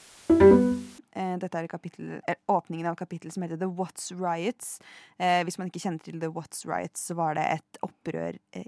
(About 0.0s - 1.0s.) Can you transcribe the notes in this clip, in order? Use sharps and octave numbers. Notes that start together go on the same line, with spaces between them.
E4
G3
B3